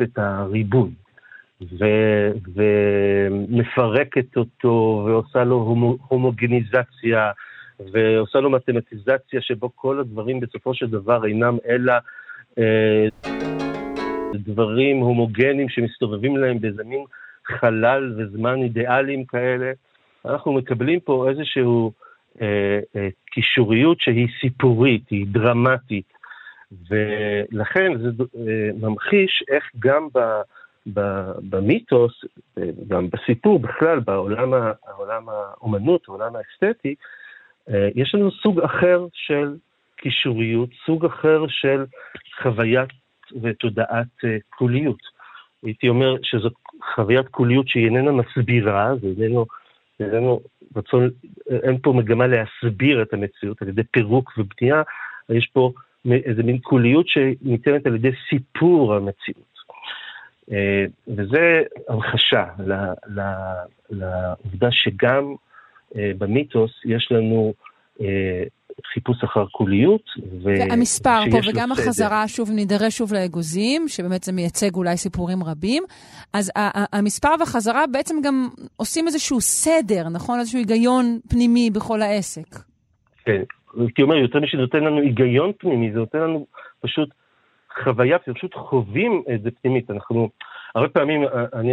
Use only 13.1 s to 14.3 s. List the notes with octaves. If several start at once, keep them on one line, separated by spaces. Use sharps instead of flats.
A3 C#4 F#4 D#5 F5
D#3 D#4
C#4 F4 G#5
G#3
A3 E4 F#4 C#5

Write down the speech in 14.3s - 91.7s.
דברים הומוגנים שמסתובבים להם באיזה מין חלל וזמן אידיאליים כאלה. אנחנו מקבלים פה איזשהו אה, אה, קישוריות שהיא סיפורית, היא דרמטית, ולכן זה אה, ממחיש איך גם ב, במיתוס, אה, גם בסיפור בכלל, בעולם האומנות, העולם האסתטי, יש לנו סוג אחר של קישוריות, סוג אחר של חוויית ותודעת אה, קוליות. הייתי אומר שזו חוויית קוליות שהיא איננה מסבירה, זה איננו, איננו רצון, אין פה מגמה להסביר את המציאות על ידי פירוק ובנייה, יש פה איזה מין קוליות שניתנת על ידי סיפור המציאות. אה, וזה המחשה לעובדה שגם אה, במיתוס יש לנו אה, חיפוש אחר קוליות. והמספר פה, וגם. החזרה, שוב, נידרש שוב לאגוזים, שבאמת זה מייצג אולי סיפורים רבים. אז המספר והחזרה בעצם גם עושים איזשהו סדר, נכון? איזשהו היגיון פנימי בכל העסק. כן, הייתי אומר, יותר משזה נותן לנו היגיון פנימי, זה נותן לנו פשוט חוויה, פשוט חווים את זה פנימית. אנחנו, הרבה פעמים, אני